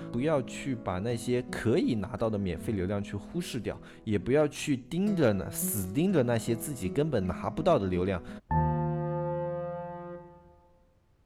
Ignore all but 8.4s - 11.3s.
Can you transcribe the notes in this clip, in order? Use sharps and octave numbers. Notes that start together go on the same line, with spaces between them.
D#2 F3 A5